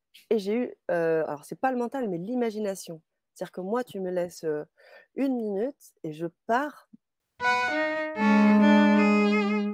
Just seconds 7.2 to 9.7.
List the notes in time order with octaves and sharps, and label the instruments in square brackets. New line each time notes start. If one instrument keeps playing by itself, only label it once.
[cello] B4 F#5
D#4
[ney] G#3 [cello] C#4 A4
[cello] D4
G#4